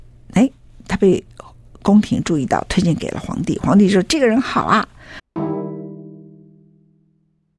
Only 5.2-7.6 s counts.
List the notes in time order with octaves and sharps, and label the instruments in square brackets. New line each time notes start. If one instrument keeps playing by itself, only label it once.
[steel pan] D#3 G3 E4